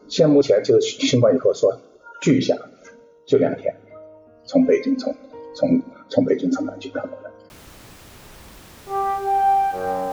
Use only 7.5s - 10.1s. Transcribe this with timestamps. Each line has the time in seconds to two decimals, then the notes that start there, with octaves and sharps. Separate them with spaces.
8.88 G4
9.26 G5
9.72 F#2